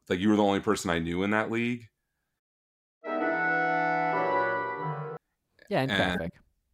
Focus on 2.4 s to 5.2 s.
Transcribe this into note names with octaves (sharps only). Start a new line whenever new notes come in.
G3 G#3 B3 D#4 A#4 E5
E3 D4 E5 F#5
A#2 F#3 D4 G4 B5
G2 D3 D#3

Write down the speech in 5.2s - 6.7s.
yeah, in And- traffic.